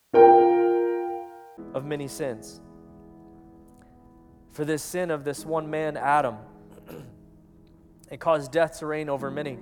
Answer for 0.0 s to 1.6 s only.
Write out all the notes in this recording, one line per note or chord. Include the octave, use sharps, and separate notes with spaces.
F4 A#4 G5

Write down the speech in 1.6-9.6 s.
of many sins. For this sin of this one man, Adam, it caused death to reign over many.